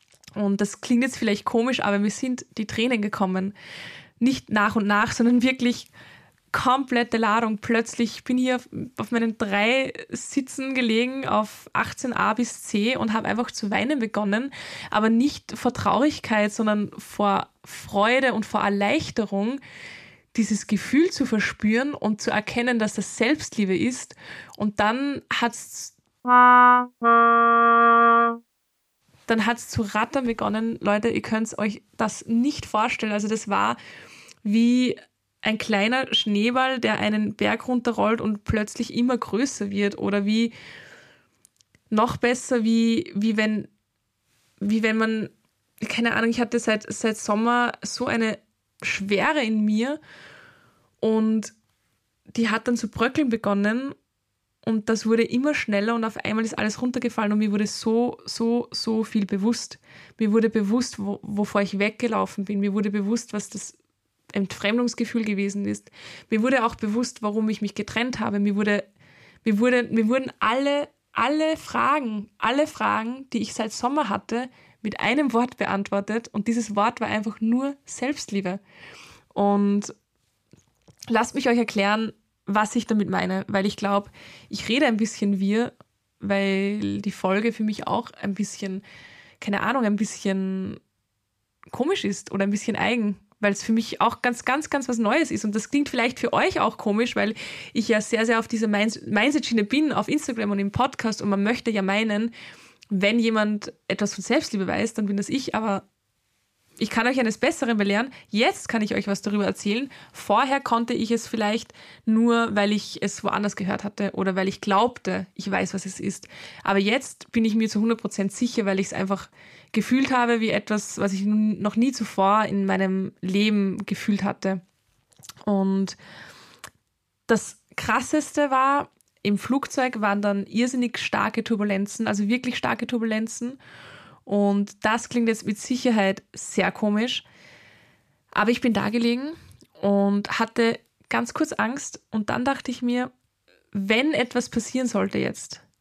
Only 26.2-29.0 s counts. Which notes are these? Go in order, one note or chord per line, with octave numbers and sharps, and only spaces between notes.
B3
A#3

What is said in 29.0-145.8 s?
dann hat's zu rattern begonnen. Leute, ihr könnt euch das nicht vorstellen. Also das war wie ein kleiner Schneeball, der einen Berg runterrollt und plötzlich immer größer wird oder wie noch besser, wie, wie wenn, wie wenn man, keine Ahnung, ich hatte seit, seit Sommer so eine Schwere in mir und die hat dann zu bröckeln begonnen und das wurde immer schneller und auf einmal ist alles runtergefallen und mir wurde so, so, so viel bewusst. Mir wurde bewusst, wo, wovor ich weggelaufen bin. Mir wurde bewusst, was das Entfremdungsgefühl gewesen ist. Mir wurde auch bewusst, warum ich mich getrennt habe. Mir wurde, mir wurde, mir wurden alle, alle Fragen, alle Fragen, die ich seit Sommer hatte, mit einem Wort beantwortet. Und dieses Wort war einfach nur Selbstliebe. Und lasst mich euch erklären, was ich damit meine, weil ich glaube, ich rede ein bisschen wir, weil die Folge für mich auch ein bisschen, keine Ahnung, ein bisschen komisch ist oder ein bisschen eigen, weil es für mich auch ganz, ganz, ganz was Neues ist. Und das klingt vielleicht für euch auch komisch, weil ich ja sehr, sehr auf dieser Mindset-Schiene bin, auf Instagram und im Podcast. Und man möchte ja meinen, wenn jemand etwas von Selbstliebe weiß, dann bin das ich. Aber ich kann euch eines Besseren belehren. Jetzt kann ich euch was darüber erzählen. Vorher konnte ich es vielleicht nur, weil ich es woanders gehört hatte oder weil ich glaubte, ich weiß, was es ist. Aber jetzt bin ich mir zu 100% sicher, weil ich es einfach gefühlt habe wie etwas, was ich noch nie zuvor in meinem Leben gefühlt hatte. Und das Krasseste war, im Flugzeug waren dann irrsinnig starke Turbulenzen, also wirklich starke Turbulenzen. Und das klingt jetzt mit Sicherheit sehr komisch. Aber ich bin da gelegen und hatte ganz kurz Angst. Und dann dachte ich mir, wenn etwas passieren sollte jetzt,